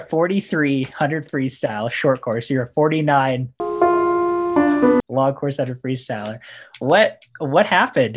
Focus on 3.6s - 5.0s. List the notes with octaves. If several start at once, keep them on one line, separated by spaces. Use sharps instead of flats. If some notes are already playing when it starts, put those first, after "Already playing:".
Already playing: F4 G#4
F4
D4
B3